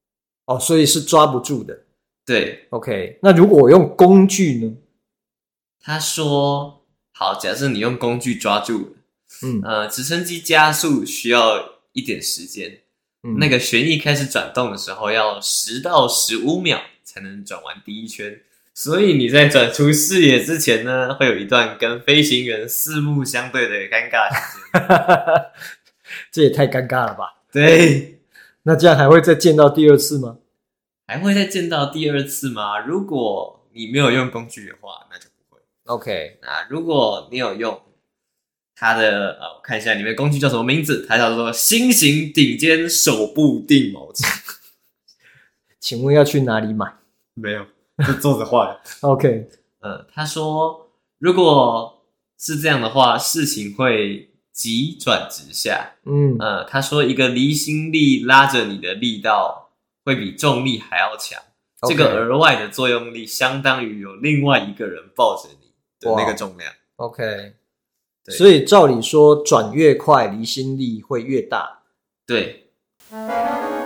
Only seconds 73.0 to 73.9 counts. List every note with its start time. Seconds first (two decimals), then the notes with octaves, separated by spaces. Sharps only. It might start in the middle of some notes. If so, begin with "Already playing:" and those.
73.11 A3
73.28 A#3 C#4 B4 F5
73.43 B3 C#4 D4
73.61 D#4 G#4 C#5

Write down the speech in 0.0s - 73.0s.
哦，所以是抓不住的。对，OK。那如果我用工具呢？他说，好，假设你用工具抓住了，嗯，呃，直升机加速需要一点时间，嗯，那个旋翼开始转动的时候要十到十五秒才能转完第一圈。所以你在转出视野之前呢，会有一段跟飞行员四目相对的尴尬时间。这也太尴尬了吧？对，那这样还会再见到第二次吗？还会再见到第二次吗？如果你没有用工具的话，那就不会。OK，那如果你有用 它的呃，我看一下里面工具叫什么名字？它叫做新型顶尖手部定锚器。请问要去哪里买？没有。就作者画的， OK，呃，他说，如果是这样的话，事情会急转直下。嗯，呃，他说，一个离心力拉着你的力道会比重力还要强.这个额外的作用力相当于有另外一个人抱着你的那个重量。Wow. OK，所以照理说，转越快，离心力会越大。对，